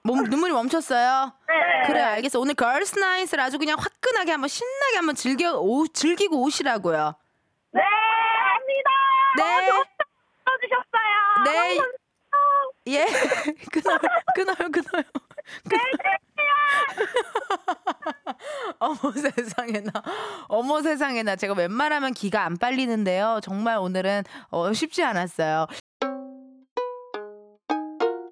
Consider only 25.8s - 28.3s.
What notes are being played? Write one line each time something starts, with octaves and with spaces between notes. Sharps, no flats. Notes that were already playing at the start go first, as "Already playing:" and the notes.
C4 C#5
B4
G#3
D#4 G#5
F4 F#4 A#4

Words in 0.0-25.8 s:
몸 눈물이 멈췄어요? 네. 그래 알겠어 오늘 걸스 나잇을 아주 그냥 화끈하게 한번 신나게 한번 즐겨 오, 즐기고 오시라고요 네, 합니다. 네. 써주셨어요. 네. 예 끊어요 끊어요 끊어요 어머 세상에나. 어머 세상에나. 제가 웬만하면 기가 안 빨리는데요. 정말 오늘은 어, 쉽지 않았어요.